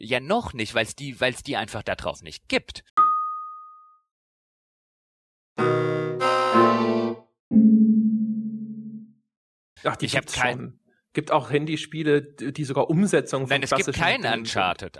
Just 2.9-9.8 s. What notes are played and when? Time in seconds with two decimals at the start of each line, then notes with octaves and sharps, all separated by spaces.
2.97 D#6
5.58 B2 D#3
6.21 C4 D#5 G5 A#5
6.52 A#2 A3 F4 G4 B4 D5
7.51 C#3 G#3 A3 C4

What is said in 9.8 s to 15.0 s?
Ach, die ich habe kein gibt auch Handyspiele, die sogar Umsetzungen von Nein, es gibt kein Uncharted.